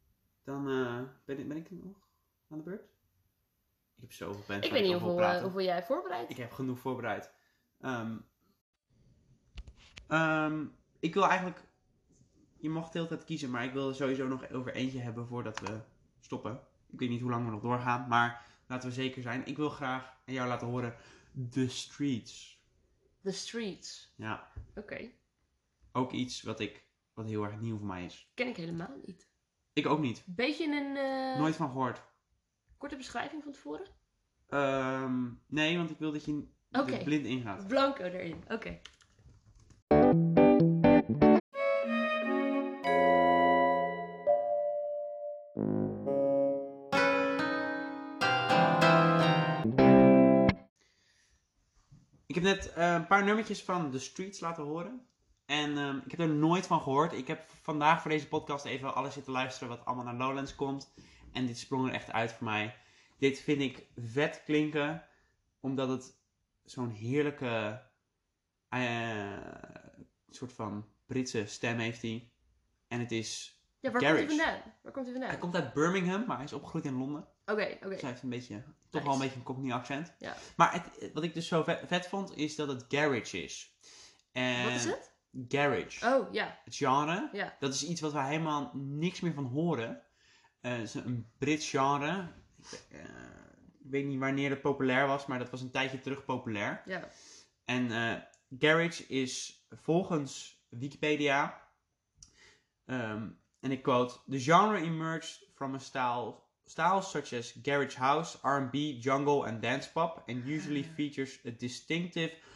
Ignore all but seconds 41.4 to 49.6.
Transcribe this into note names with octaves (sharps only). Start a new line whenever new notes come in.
C#5 E5
A#3 D#5
C#4 F#4
F2 G#4 C#5 F5 B5
D5 F5
G#1
C#3
C#4 A4 B4
D#4
B2 G4 C5 F5
D3 E3 F3 G#3 C4 D4
E3 B3 E4 F4 C5 E5
C3 D#3 G5 A#5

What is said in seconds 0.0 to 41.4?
Dan eh, ben, ik, ben ik nog aan de beurt? Ik heb zoveel bands Ik weet niet hoeveel, eh, hoeveel jij voorbereidt. Ik heb genoeg voorbereid. Ehm, ehm, ik wil eigenlijk... Je mag de hele tijd kiezen, maar ik wil er sowieso nog over eentje hebben voordat we stoppen. Ik weet niet hoe lang we nog doorgaan, maar laten we zeker zijn. Ik wil graag aan jou laten horen The Streets. The Streets. Ja, Oké. ook iets wat, ik, wat heel erg nieuw voor mij is. Ken ik helemaal niet. Ik ook niet. Beetje een eh, Nooit van gehoord. Korte beschrijving van tevoren. Ehm, nee, want ik wil dat je Oké. blind ingaat. Blanco erin. Oké.